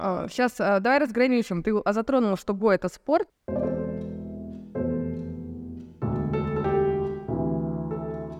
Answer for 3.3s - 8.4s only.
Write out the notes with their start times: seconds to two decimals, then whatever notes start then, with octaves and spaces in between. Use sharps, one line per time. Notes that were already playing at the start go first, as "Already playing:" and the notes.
3.48 E1 C5
3.51 E2 C3 D5
3.63 A4 C5
4.75 F1 E2 B2 A4 C5
6.02 E1 D2 D3 A4
6.33 A4
6.56 A4
6.64 G4
7.28 D2 C3 E3
7.91 A4